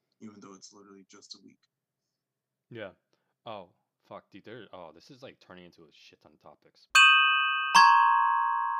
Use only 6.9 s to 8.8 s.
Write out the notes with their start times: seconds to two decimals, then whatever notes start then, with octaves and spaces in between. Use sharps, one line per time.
6.95 C#6 D#6 G6 D#7 E7 F#7
7.75 A#5 C6 C#6 G#6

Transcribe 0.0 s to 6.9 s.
even though it's literally just a week. Yeah. Oh, fuck, dude. There. Oh, this is like turning into a shit ton of topics.